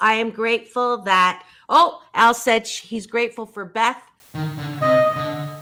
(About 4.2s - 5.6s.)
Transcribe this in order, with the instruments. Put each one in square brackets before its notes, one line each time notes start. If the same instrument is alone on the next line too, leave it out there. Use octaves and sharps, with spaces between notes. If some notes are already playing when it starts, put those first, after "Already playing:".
[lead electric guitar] D#3
D3
[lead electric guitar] C3 [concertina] D#5
[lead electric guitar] D3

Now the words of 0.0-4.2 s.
I am grateful that, oh, Al said sh- he's grateful for Beth.